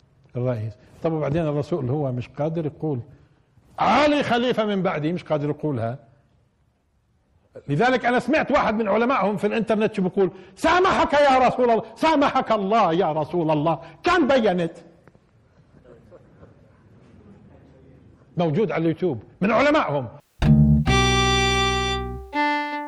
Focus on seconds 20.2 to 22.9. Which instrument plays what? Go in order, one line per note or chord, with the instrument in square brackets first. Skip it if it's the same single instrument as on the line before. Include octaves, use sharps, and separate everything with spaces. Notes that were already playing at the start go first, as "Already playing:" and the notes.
[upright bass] D2 D#3
[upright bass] B1 [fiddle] G4 D6
[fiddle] D4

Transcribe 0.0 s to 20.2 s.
الرئيس. طب وبعدين الرسول هو مش قادر يقول علي خليفة من بعدي. مش قادر يقولها. لذلك أنا سمعت واحد من علمائهم في الإنترنت شو بيقول سامحك يا رسول الله سامحك الله يا رسول الله. كان بينت. موجود على اليوتيوب من علمائهم.